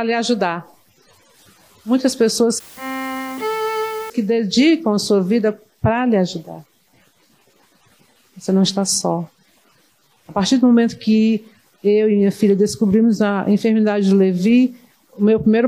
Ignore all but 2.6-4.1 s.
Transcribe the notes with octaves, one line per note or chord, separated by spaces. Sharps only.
C4
A4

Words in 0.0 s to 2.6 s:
lhe ajudar. Muitas pessoas